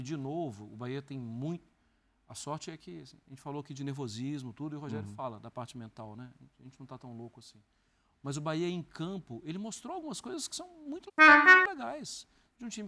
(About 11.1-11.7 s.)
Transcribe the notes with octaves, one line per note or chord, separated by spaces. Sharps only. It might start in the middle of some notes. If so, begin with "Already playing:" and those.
D#4
D4
F#4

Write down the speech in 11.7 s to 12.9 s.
legais. De um time